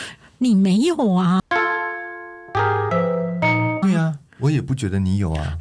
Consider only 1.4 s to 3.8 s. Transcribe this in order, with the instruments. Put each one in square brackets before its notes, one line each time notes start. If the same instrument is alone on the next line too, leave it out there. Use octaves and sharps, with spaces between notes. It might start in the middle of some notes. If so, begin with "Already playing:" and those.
[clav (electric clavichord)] F4 A4 [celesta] G#6 C#7
[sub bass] G#2 [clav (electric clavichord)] G4 G#4 A#4
[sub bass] F3 [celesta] B4 C5 [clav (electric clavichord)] E5
[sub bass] A#2 [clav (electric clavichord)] D#4 [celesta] D#5 A#5 C#7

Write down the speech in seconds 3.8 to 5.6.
对啊，我也不觉得你有啊。